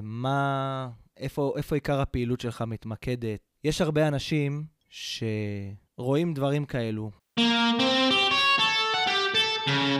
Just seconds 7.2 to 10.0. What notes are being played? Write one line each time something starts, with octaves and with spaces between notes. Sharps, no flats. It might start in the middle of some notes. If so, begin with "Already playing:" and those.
A#3
C4
G4
C#5
A4
F#5
G4
A4
C#3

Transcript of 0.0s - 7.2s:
מה... איפה, איפה עיקר הפעילות שלך מתמקדת? יש הרבה אנשים שרואים דברים כאלו.